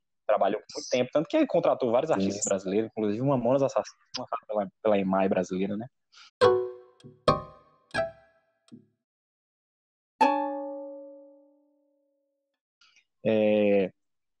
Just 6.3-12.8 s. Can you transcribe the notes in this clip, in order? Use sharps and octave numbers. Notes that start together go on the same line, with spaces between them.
F#4 A4 B4 C5
C5 D5 D#5 G5 C#6
E5 G5 G#5
D4 C#5 G#5 A5